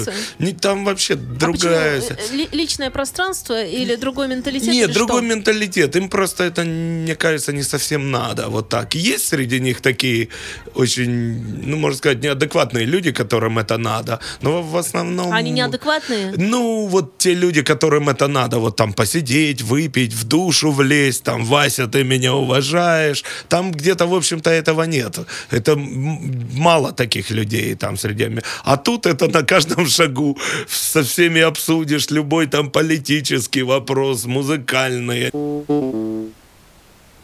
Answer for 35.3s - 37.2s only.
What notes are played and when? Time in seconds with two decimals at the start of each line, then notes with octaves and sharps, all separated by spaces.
35.34 D3
35.69 D3
35.81 C3
35.93 A2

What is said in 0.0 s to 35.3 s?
скажу. Не, там вообще А другая... почему? Э, ли- личное пространство или другой менталитет? Нет, другой что? менталитет. Им просто это, мне кажется, не совсем надо. Вот так. Есть среди них такие очень, ну, можно сказать, неадекватные люди, которым это надо. Но в основном... Они неадекватные? Ну, вот те люди, которым это надо, вот там посидеть, выпить, в душу влезть, там, Вася, ты меня уважаешь. Там где-то, в общем-то, этого нет. Это мало таких людей там среди... А тут это на каждом шагу со всеми обсудишь любой там политический вопрос, музыкальный, я